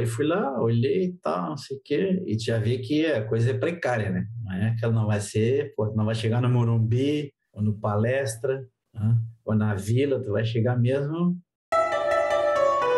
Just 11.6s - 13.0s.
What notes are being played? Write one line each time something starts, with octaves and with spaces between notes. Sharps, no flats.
E5
D5
E5
D5
C#5
B4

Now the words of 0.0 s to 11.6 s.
Aí fui lá, olhei e tal, não sei o quê, e já vi que a coisa é precária, né? Não é que ela não vai ser, pô, não vai chegar no Morumbi, ou no Palestra, né? ou na Vila, tu vai chegar mesmo